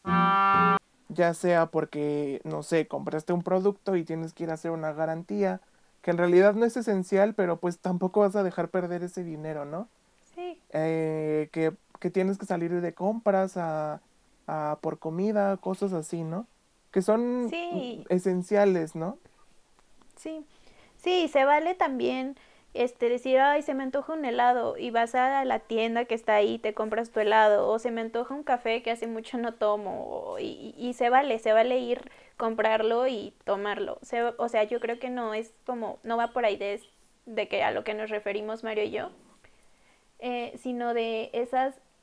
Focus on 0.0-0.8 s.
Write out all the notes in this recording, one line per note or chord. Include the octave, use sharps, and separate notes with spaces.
F3 G3 A#3 F4
A#2 F3 C4 F4 G#4